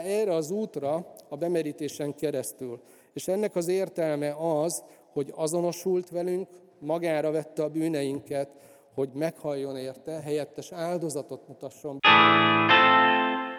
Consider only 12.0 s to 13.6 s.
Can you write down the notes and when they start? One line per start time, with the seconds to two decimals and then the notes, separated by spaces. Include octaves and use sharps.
12.05 A2 E3 A3 D4 G#4
12.69 A3 C4 F4 A4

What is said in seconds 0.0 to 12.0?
erre az útra a bemerítésen keresztül. És ennek az értelme az, hogy azonosult velünk, magára vette a bűneinket, hogy meghalljon érte, helyettes áldozatot mutasson